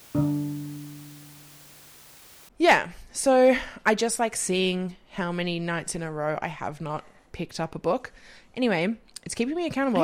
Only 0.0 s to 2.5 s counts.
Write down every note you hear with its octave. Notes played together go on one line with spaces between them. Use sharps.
D3 D4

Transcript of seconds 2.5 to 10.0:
Yeah. So I just like seeing how many nights in a row I have not picked up a book. Anyway, it's keeping me accountable.